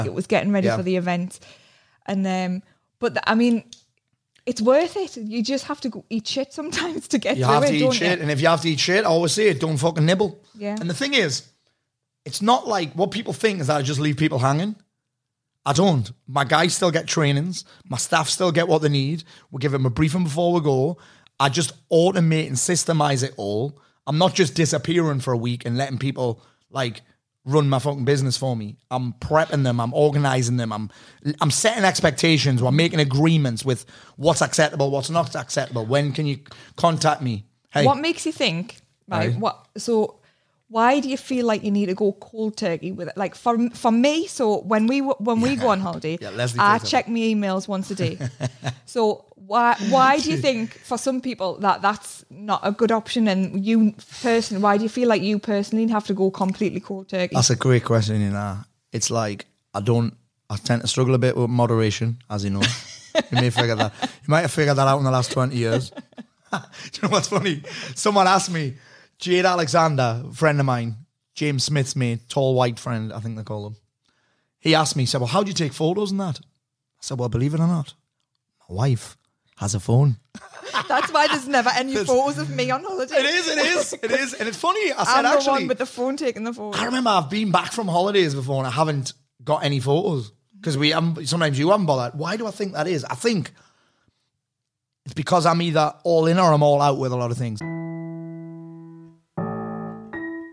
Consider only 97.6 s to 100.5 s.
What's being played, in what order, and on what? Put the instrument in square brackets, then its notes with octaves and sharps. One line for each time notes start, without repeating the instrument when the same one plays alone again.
[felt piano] E3 B6
[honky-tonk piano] A1 [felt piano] A3
[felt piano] E4 [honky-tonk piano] A#6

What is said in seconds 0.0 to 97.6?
week. It was getting ready for the event. And um, but the, I mean, it's worth it. You just have to go eat shit sometimes to get You through have it, to eat shit, you? and if you have to eat shit, I always say it. Don't fucking nibble. Yeah. And the thing is, it's not like what people think is that I just leave people hanging. I don't. My guys still get trainings. My staff still get what they need. We give them a briefing before we go. I just automate and systemize it all. I'm not just disappearing for a week and letting people like run my fucking business for me. I'm prepping them. I'm organizing them. I'm I'm setting expectations. We're making agreements with what's acceptable, what's not acceptable. When can you contact me? Hey, What makes you think? Right. What? So, why do you feel like you need to go cold turkey with it? Like for for me, so when we when we go on holiday, Yeah, I check my emails once a day. so why why do you think for some people that that's not a good option? And you personally, why do you feel like you personally have to go completely cold turkey? That's a great question, you know. It's like I don't I tend to struggle a bit with moderation, as you know. you may figure that. You might have figured that out in the last 20 years. Do you know what's funny? Someone asked me, Jade Alexander, friend of mine, James Smith's mate, tall white friend, I think they call him. He asked me, he said, Well, how do you take photos and that? I said, Well, believe it or not, my wife has a phone. That's why there's never any photos of me on holiday. It is, it is, it is. And it's funny. I I'm the actually, one with the phone taking the photo. I remember I've been back from holidays before and I haven't got any photos because we haven't, sometimes you haven't bothered. Why do I think that is? I think it's because I'm either all in or I'm all out with a lot of things.